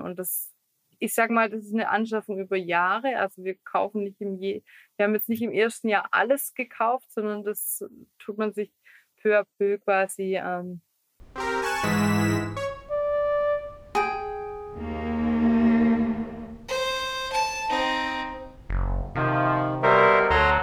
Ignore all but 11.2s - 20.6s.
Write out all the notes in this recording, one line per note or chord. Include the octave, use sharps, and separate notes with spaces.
C4 G4 A#4
G#5 A5 C#6 F#6 E7
G#2 E3 G#3 B6 E7
C#5
D5
G#4 G5
D#2 A#3
C5
A5
C4 D#4
F#1
C3 D#3 F3
B2 G3 A#4 C5 E5
D2 F#3 A4 A#5 C6